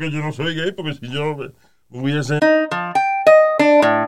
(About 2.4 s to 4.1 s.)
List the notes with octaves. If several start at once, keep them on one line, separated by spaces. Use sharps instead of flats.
D#4
F3
G5
D#5
D4
A2